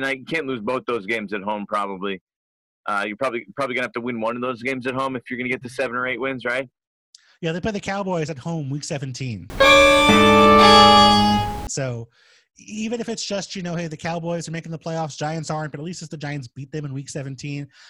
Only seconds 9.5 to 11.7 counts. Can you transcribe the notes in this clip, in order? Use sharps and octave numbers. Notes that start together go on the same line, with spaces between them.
D4 C#5 D6
G#2 A4 D5
G#4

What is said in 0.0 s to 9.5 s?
night. You can't lose both those games at home. Probably, uh, you're probably probably gonna have to win one of those games at home if you're gonna get to seven or eight wins, right? Yeah, they play the Cowboys at home week 17.